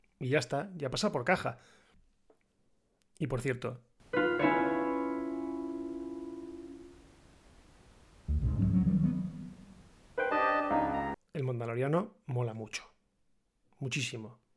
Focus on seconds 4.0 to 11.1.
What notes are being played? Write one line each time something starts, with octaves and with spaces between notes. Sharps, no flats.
F4 B4
C#4 E4 F4 C#5
D2
C2 G#2
D#1 E2 F#3 C#4
F#3
D#3 G3
F#3 B3
B4 C5 G5
D4 G4 D#5 A5
C#2 D#4
A#5